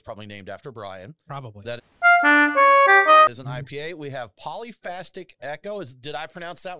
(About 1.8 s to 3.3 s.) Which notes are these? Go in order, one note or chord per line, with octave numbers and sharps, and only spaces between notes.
F5
D4
C#5
G4
D#5